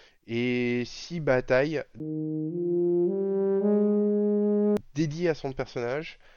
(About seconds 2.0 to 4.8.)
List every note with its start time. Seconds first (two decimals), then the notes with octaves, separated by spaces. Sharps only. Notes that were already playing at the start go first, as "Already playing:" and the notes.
Already playing: D#3
2.51 F3
3.07 G3
3.62 G#3